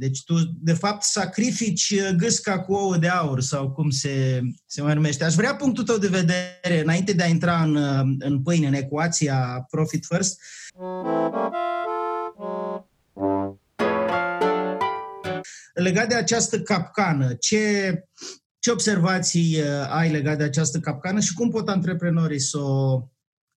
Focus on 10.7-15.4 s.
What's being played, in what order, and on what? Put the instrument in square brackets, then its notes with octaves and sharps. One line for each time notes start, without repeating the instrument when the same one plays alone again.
[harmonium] F#3
E3 A3 C4 E4
G3 A3 A#3 C#4
F4 E5 F5
F4 A4
F#3 G#3
[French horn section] G2
[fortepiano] F2 A2 B4 [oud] D#4 G#4 C#5
[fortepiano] F3 F5 [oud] B4 C#5
[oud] F#3 D4 G4 [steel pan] A4
[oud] G4 [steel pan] B5
[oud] E3 F#3 D4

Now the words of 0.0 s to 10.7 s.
Deci tu, de fapt, sacrifici gâsca cu ouă de aur sau cum se, se mai numește. Aș vrea punctul tău de vedere, înainte de a intra în, în pâine, în ecuația Profit First,